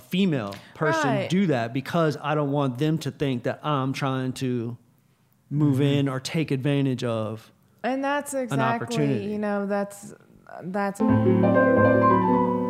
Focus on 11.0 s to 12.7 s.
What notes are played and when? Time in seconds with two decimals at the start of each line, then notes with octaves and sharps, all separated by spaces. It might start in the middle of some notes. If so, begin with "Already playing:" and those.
Already playing: A3 C4
11.09 A2
11.26 F#3
11.43 C4 D5
11.54 C5
11.60 E4
11.66 B4
11.77 A2 C5
11.84 D5
11.94 F#3
12.02 C6
12.10 F#3 B5
12.21 A5
12.28 B3
12.33 B5
12.45 B5